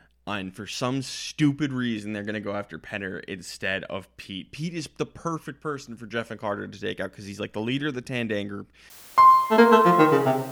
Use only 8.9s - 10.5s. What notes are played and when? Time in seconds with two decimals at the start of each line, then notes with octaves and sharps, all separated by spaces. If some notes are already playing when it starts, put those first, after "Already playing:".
9.18 C6
9.51 A3
9.58 A#3
9.72 A3
9.85 F3
9.98 D#3
10.12 C#3
10.25 C3